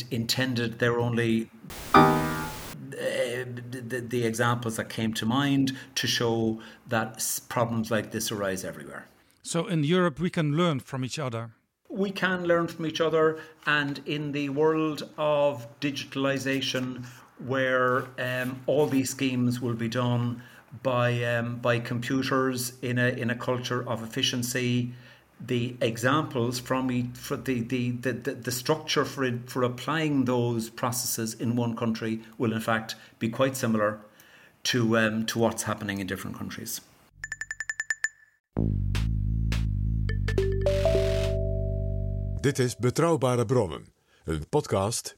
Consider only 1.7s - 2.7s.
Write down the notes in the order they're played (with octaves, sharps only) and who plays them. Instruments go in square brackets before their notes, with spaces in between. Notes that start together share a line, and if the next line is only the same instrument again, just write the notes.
[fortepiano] D#2 B3 G4 D6 D#6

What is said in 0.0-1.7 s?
intended. They're only